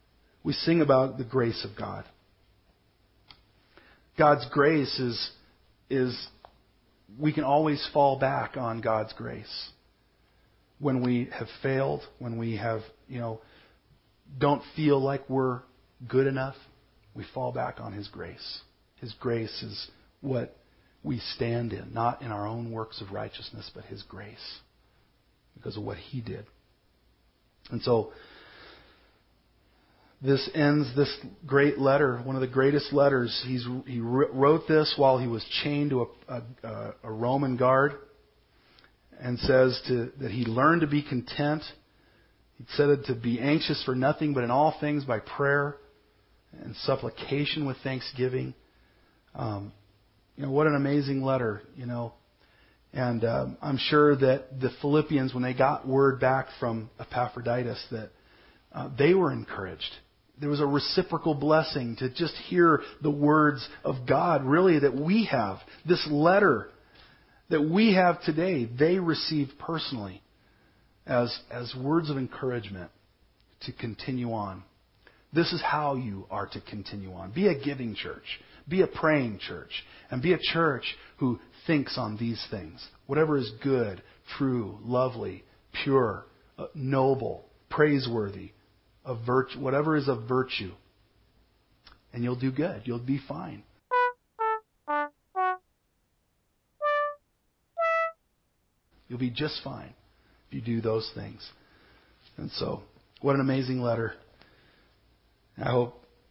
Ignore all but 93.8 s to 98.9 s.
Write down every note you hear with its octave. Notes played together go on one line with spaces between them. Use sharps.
B4
A4
D4
F#4
D5
E5